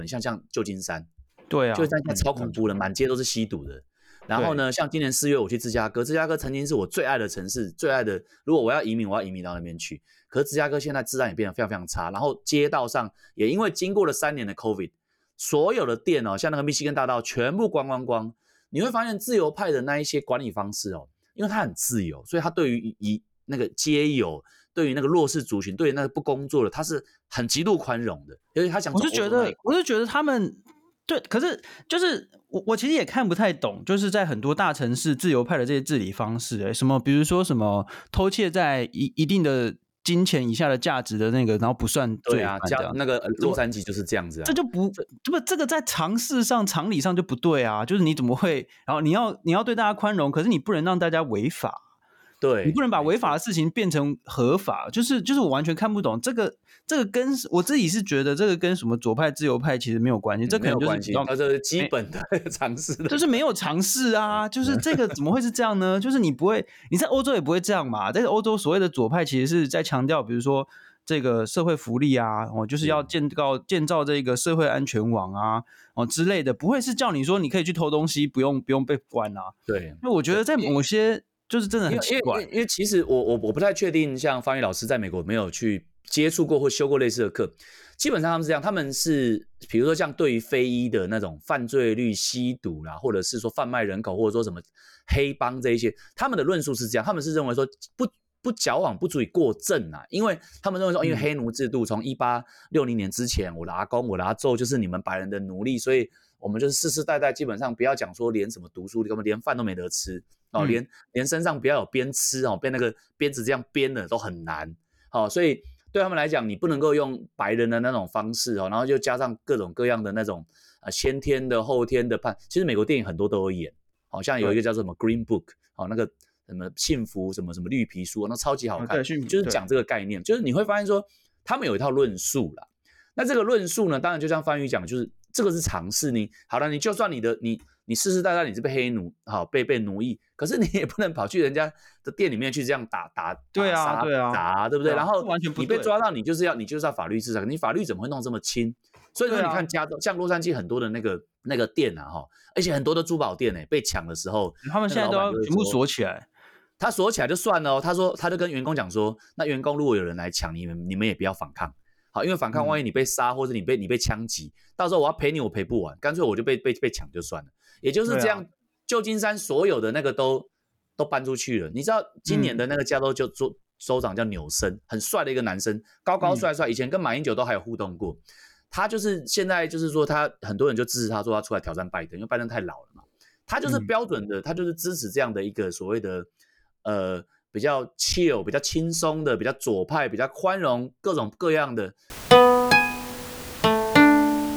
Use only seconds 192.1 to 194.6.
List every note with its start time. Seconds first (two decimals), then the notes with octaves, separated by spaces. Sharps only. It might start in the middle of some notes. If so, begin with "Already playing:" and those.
192.31 B3
192.71 G#5
193.64 A3
193.95 D4